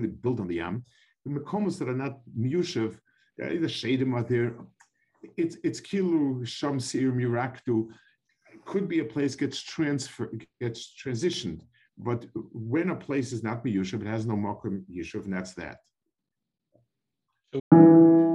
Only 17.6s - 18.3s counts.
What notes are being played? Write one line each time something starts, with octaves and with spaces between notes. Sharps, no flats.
E3